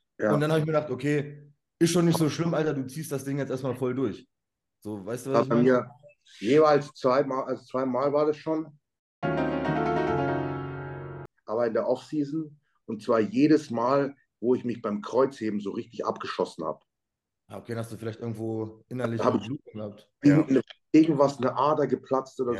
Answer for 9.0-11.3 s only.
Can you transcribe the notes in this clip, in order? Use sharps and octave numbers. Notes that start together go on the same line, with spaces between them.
D#2 D#3 F#3 A3 C#4 F4
C4 D#4
C#4
D#2 D#3 F#3 A3 D#4 F#4
F4 A4
F4 A4
D#4 F#4
F#1 F#2 C#3 F4 A4
C#4 F4
D#4 F#4